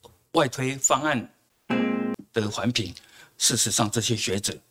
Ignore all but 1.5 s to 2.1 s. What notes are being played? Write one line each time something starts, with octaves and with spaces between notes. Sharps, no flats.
A#2 G#3 C4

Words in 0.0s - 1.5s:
外推方案